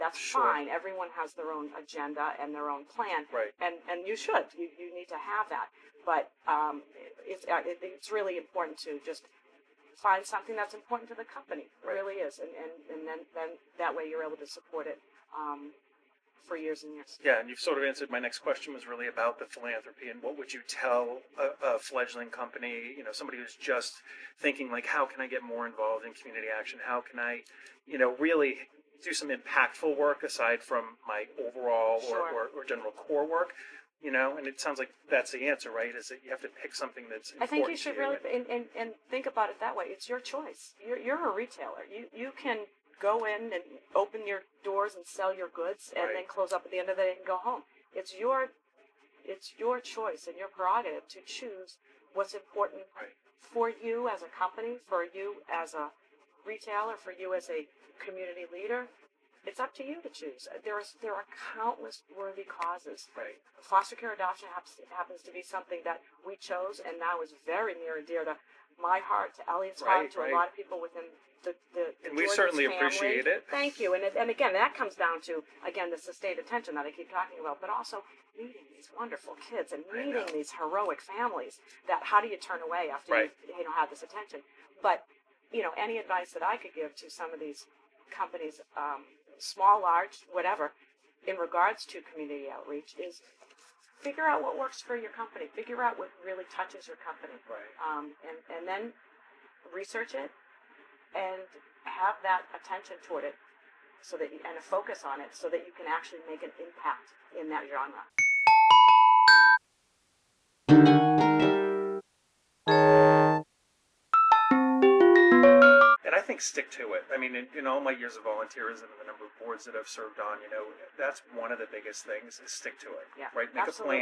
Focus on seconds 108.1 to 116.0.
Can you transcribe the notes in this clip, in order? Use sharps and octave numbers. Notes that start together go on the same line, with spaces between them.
C#7
A5
B5
A5
G6
D3 D#3 G3
F#5 G#5 C#6
G#3 A#4
G3 E5
D#3 G#4 C#5 A5
E6
A5
C4
G4
F4
A#6
B3
C#5
F6
D6